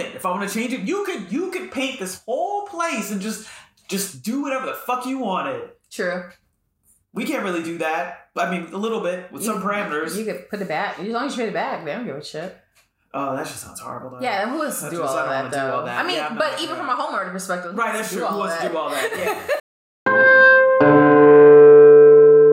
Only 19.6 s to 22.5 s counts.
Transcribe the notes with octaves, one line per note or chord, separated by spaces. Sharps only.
C5
D3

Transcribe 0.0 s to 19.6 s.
it. If I want to change it, you could you could paint this whole place and just just do whatever the fuck you wanted. true We can't really do that. I mean, a little bit with some parameters. you could put it back as long as you put it back they don't give a shit oh, that just sounds horrible. Though. yeah who wants to do all that do though all that. I mean Yeah, but even from a homeowner perspective Right, who that's wants true. Who wants to do all that? Yeah,